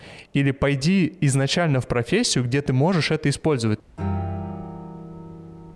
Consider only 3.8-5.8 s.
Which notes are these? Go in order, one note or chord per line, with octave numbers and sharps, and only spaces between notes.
F#2 E3 F#3 G3 F4 G5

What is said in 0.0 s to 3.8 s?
Или пойди изначально в профессию, где ты можешь это использовать.